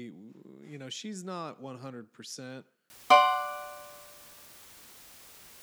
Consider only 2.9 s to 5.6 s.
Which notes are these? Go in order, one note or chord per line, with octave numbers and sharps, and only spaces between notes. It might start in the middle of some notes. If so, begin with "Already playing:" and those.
D5 F#5 C6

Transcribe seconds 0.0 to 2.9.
you know she's not one hundred percent